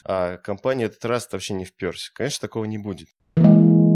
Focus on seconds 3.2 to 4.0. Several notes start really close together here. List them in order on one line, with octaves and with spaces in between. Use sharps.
E3 A#3 G#3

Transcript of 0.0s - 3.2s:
А компания этот Rust вообще не вперся. Конечно, такого не будет.